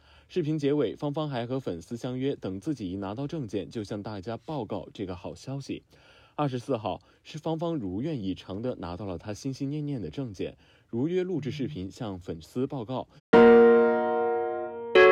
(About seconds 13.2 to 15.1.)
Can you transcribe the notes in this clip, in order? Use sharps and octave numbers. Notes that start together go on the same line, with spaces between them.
A#3 F4 A#4 D#5 F#5
F#4 A4 C#5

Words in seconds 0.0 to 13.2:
视频结尾，芳芳还和粉丝相约，等自己一拿到证件，就向大家报告这个好消息。二十四号是芳芳如愿以偿的拿到了她心心念念的证件，如约录制视频向粉丝报告。